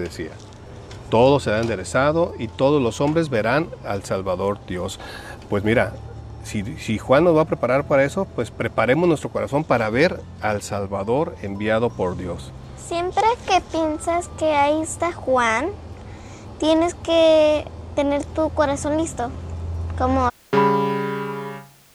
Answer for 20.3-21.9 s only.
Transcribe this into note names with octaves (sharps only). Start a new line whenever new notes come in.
C#3 G3 G#4 B5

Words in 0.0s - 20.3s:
decía. Todo será enderezado y todos los hombres verán al Salvador Dios. Pues mira, si, Juan nos va a preparar para eso, pues preparemos nuestro corazón para ver al Salvador enviado por Dios. Siempre que piensas que ahí está Juan, tienes que tener tu corazón listo. Como